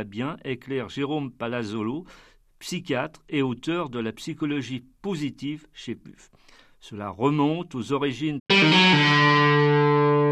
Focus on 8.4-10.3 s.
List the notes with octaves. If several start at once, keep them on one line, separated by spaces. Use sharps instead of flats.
G3
D#3
F#3
D3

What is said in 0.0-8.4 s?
bien, éclaire Jérôme Palazzolo, psychiatre et auteur de la psychologie positive chez PUF. Cela remonte aux origines